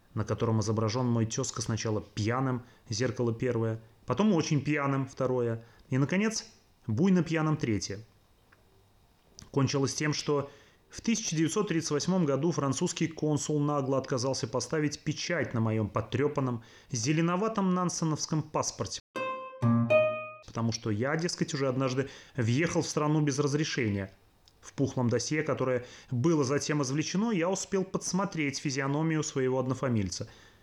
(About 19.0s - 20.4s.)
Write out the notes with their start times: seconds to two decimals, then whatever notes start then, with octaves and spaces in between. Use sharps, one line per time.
19.16 C5
19.62 A#2
19.90 D#5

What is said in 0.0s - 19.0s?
на котором изображен мой тезка сначала пьяным, зеркало первое, потом очень пьяным, второе, и, наконец, буйно пьяным, третье. Кончилось тем, что в 1938 году французский консул нагло отказался поставить печать на моем потрепанном, зеленоватом нансеновском паспорте,